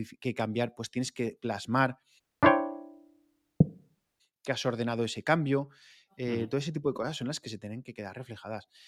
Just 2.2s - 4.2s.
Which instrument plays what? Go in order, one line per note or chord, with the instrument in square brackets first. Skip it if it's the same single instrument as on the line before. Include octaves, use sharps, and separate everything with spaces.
[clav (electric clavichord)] D4 E4 C5 C#5 G5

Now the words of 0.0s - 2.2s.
que cambiar, pues tienes que plasmar